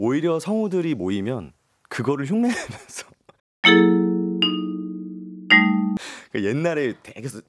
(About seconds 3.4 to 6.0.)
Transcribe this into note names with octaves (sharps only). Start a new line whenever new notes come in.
F#3 A#3 E4 G#4 A4
D#4
G3 A3 D#4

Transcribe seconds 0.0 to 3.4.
오히려 성우들이 모이면 그거를 흉내내면서